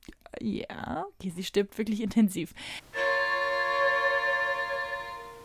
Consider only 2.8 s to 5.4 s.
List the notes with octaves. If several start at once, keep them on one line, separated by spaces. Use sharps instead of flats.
F4 A#4 C#5 A6